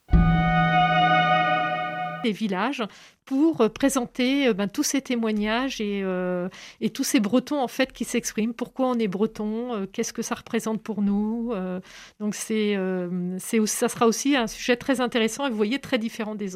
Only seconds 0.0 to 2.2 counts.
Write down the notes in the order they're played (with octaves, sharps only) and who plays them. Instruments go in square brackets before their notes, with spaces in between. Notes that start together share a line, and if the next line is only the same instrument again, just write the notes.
[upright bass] E3 [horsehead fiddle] D#5 F#5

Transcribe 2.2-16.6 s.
et villages, pour euh, présenter euh, ben, tous ces témoignages et, tous ces Bretons en fait qui s'expriment. Pourquoi on est Breton Qu'est-ce que ça représente pour nous Donc c'est, ça sera aussi un sujet très intéressant et vous voyez très différent des